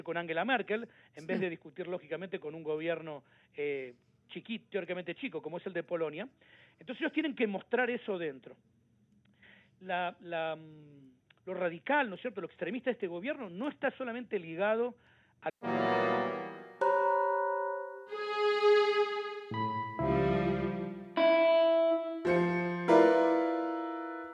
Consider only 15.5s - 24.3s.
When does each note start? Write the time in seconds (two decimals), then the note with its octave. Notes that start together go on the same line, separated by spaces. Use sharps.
15.64 A#2 E3 F#3 G3 A#3 B3
16.81 G4 C5 C#5 A#5 B5 F#6
18.11 G#4
19.51 A2 B5
19.99 C#2 F3 G3 E4
21.17 E4
22.25 F3 C5 C#7
22.88 E4 F4 A#4 B4 D5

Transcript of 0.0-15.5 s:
con Angela Merkel en vez de discutir lógicamente con un gobierno eh, chiquito, teóricamente chico, como es el de Polonia. Entonces ellos tienen que mostrar eso dentro. La, la, mm, lo radical, ¿no es cierto?, lo extremista de este gobierno no está solamente ligado a